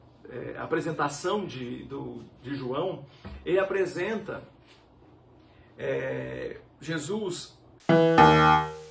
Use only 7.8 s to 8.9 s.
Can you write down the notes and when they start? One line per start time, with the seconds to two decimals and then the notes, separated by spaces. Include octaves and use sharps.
7.89 E3
8.18 D#2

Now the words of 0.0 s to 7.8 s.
é, apresentação de, do, de João, ele apresenta é, Jesus